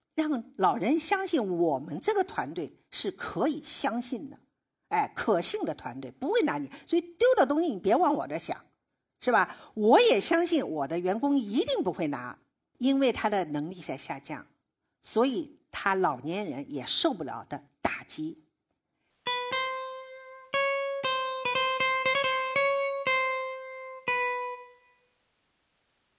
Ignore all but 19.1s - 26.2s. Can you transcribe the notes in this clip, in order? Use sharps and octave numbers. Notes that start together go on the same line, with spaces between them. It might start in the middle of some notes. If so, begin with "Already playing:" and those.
B4
C5
C#5
C5
B4
C5
C5
C5
C#5
C5
C#5
C5
B4